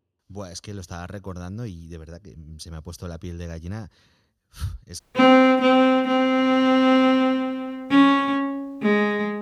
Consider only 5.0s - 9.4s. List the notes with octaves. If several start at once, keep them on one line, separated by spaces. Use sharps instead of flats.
C4
C4
C4
C#4
G#3